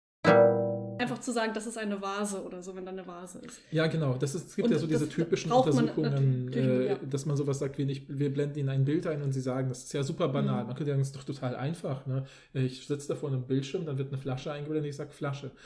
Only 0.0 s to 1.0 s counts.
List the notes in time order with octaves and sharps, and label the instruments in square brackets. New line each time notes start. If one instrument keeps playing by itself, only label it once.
[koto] A#2 G3 B3 E4